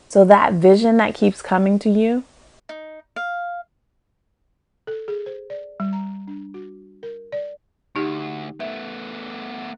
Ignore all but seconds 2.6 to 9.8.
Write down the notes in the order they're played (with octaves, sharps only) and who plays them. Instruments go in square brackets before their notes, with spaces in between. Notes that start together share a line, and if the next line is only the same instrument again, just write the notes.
[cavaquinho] D#4
F5
[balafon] A4
G#4
C5
D5
G3
A#5
D4
F#4
A#4
D5
[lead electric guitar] D2 [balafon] D#4 G4
[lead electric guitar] A3 B3 [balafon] E5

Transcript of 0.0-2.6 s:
So, that vision that keeps coming to you